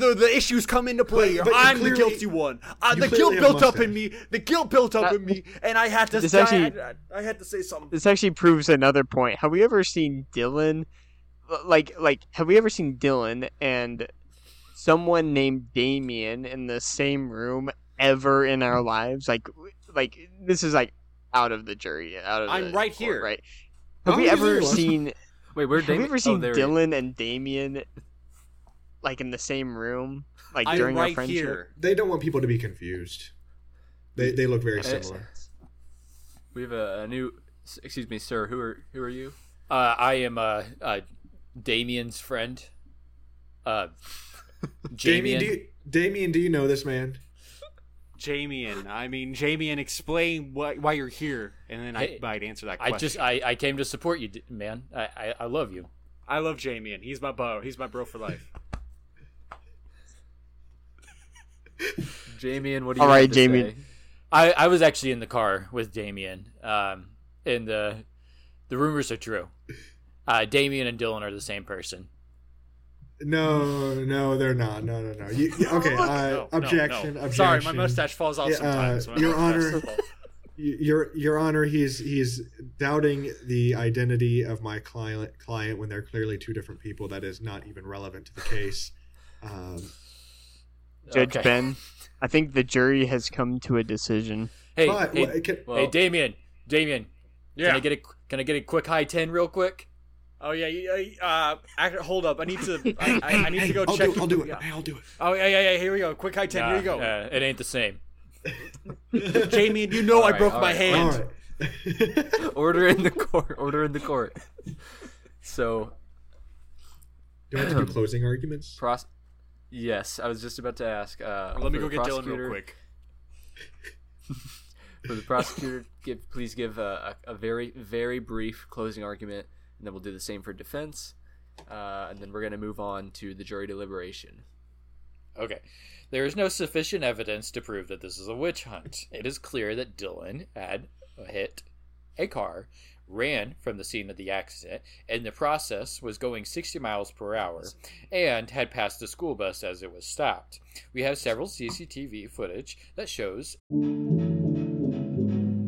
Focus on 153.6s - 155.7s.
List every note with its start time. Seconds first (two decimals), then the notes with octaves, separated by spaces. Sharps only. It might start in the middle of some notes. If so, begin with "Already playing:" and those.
153.70 D3 A3 D4
154.07 F#2 E3 A3
154.44 D3 A3 E4
154.79 C#3 G#3 B3 E4
155.16 G#2 F#3 B3